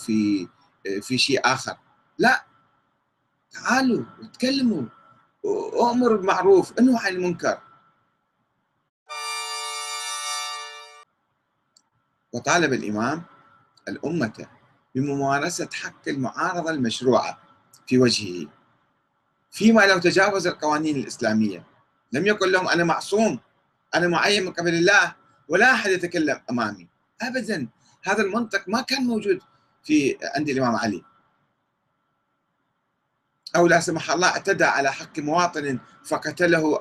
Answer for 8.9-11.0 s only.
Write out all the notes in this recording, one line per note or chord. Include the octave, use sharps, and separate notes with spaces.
A4 D5 F#5 A#5 D6